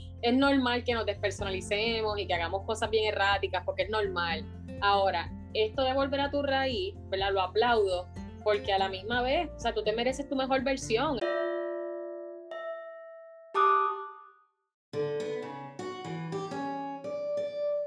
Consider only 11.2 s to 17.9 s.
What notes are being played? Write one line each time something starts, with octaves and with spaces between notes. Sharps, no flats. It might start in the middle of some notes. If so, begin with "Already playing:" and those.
F4 D5 E5
E5
G4 A5 D6 D#6 F#6
D3
B3
C#3
F#4
E3
G4
C#4
D5
D5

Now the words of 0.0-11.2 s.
es normal que nos despersonalicemos y que hagamos cosas bien erráticas porque es normal. Ahora, esto de volver a tu raíz, ¿verdad? Lo aplaudo, porque a la misma vez, o sea, tú te mereces tu mejor versión.